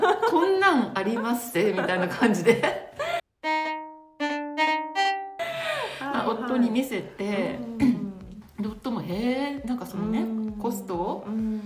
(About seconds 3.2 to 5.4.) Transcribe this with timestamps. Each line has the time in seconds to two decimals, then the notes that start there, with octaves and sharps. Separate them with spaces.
3.44 D#4
4.20 D4
4.58 D#4
4.95 G4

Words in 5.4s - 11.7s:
まあ、夫に見せて、夫も「へえんかそのねコストを